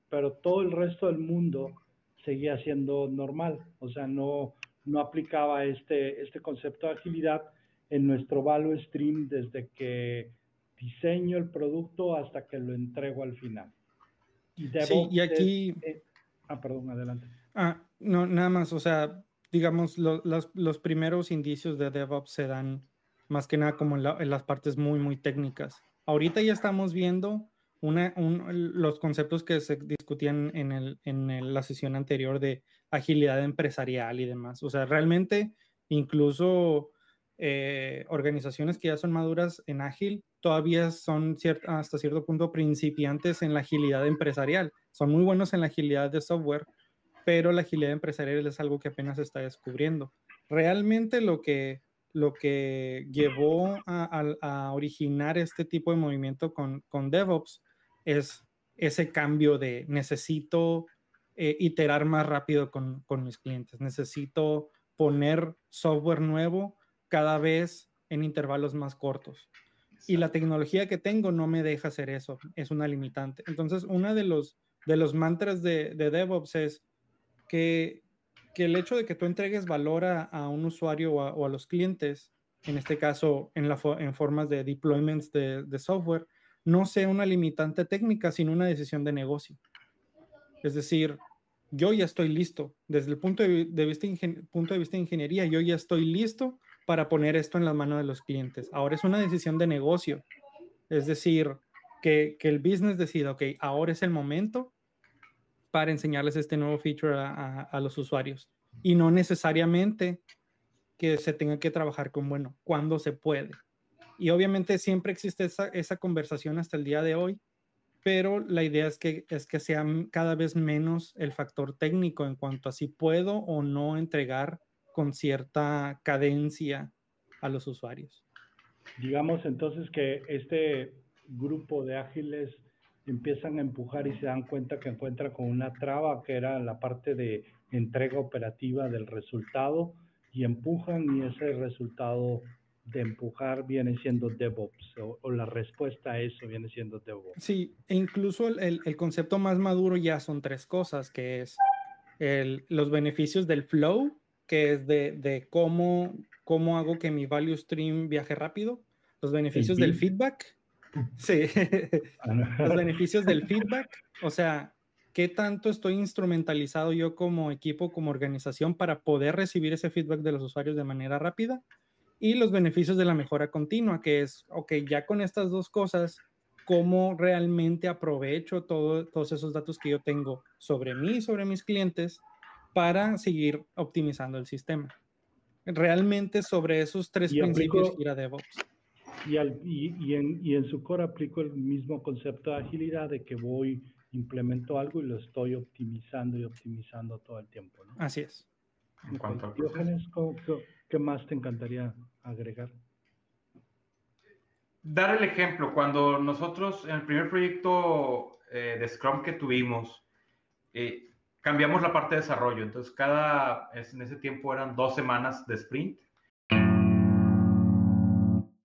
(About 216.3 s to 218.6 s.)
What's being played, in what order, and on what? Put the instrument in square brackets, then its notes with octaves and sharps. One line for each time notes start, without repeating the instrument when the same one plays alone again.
[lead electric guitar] F#2 A2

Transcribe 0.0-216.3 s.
Pero todo el resto del mundo seguía siendo normal, o sea, no, no aplicaba este, este concepto de agilidad en nuestro value stream desde que diseño el producto hasta que lo entrego al final. Y sí, y aquí... ah, perdón, adelante. Ah, no, nada más, o sea, digamos, los, los, primeros indicios de DevOps se dan más que nada como en, las partes muy, muy técnicas. Ahorita ya estamos viendo una, los conceptos que se discutían en, el, en la sesión anterior de agilidad empresarial y demás. O sea, realmente incluso eh, organizaciones que ya son maduras en ágil todavía son hasta cierto punto principiantes en la agilidad empresarial. Son muy buenos en la agilidad de software, pero la agilidad empresarial es algo que apenas se está descubriendo. Realmente lo que, lo que llevó a, originar este tipo de movimiento con, con DevOps es ese cambio de necesito eh, iterar más rápido con, con mis clientes, necesito poner software nuevo cada vez en intervalos más cortos. Y la tecnología que tengo no me deja hacer eso, es una limitante. Entonces, uno de los, de los mantras de, de DevOps es que, que, el hecho de que tú entregues valor a, un usuario o a, los clientes, en este caso en, la, en formas de deployments de, de software, no sea una limitante técnica, sino una decisión de negocio. Es decir, yo ya estoy listo. Desde el punto de, vista, punto de vista de ingeniería, yo ya estoy listo para poner esto en las manos de los clientes. Ahora es una decisión de negocio. Es decir, que, el business decida, ok, ahora es el momento para enseñarles este nuevo feature a, los usuarios. Y no necesariamente que se tenga que trabajar con, bueno, cuando se puede. Y obviamente siempre existe esa, esa conversación hasta el día de hoy, pero la idea es que, es que sea cada vez menos el factor técnico en cuanto a si puedo o no entregar con cierta cadencia a los usuarios. Digamos entonces que este grupo de ágiles empiezan a empujar y se dan cuenta que encuentran con una traba que era la parte de entrega operativa del resultado y empujan y ese resultado de empujar viene siendo DevOps o, la respuesta a eso viene siendo DevOps. Sí, e incluso el, el concepto más maduro ya son tres cosas, que es el, los beneficios del flow, que es de, cómo, cómo hago que mi value stream viaje rápido, los beneficios del feedback. Sí, los beneficios del feedback, o sea, qué tanto estoy instrumentalizado yo como equipo, como organización para poder recibir ese feedback de los usuarios de manera rápida y los beneficios de la mejora continua, que es, ok, ya con estas dos cosas, cómo realmente aprovecho todos esos datos que yo tengo sobre mí, sobre mis clientes, para seguir optimizando el sistema. Realmente sobre esos tres principios gira DevOps. Y, y, en, y, en, su core aplico el mismo concepto de agilidad de que voy, implemento algo y lo estoy optimizando y optimizando todo el tiempo. ¿no? Así es. En cuanto a ¿qué, ¿qué más te encantaría agregar? Dar el ejemplo, cuando nosotros en el primer proyecto eh, de Scrum que tuvimos, eh, cambiamos la parte de desarrollo. Entonces, cada, en ese tiempo eran dos semanas de sprint.